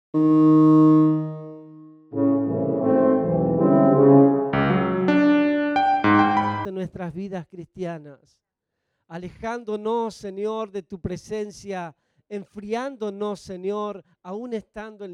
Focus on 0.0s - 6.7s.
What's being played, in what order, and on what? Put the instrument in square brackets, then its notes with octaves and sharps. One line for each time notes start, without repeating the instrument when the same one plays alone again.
[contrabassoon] D#3
[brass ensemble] A2 C#3
C2 A2 C#3 E3
G#1 A3 C4
B1 E2 G#2 E3
D3 G3 G#3 C4 C#4 E4
C#3
[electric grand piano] C#2
F#3
D4
G5
G#2
G5
B5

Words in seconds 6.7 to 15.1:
en nuestras vidas cristianas, alejándonos, Señor, de tu presencia, enfriándonos, Señor, aún estando en